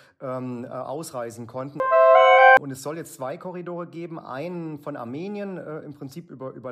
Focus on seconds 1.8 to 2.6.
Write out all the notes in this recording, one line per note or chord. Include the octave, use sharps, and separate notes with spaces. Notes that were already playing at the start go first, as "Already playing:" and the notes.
Already playing: C5
E5
F#5
G5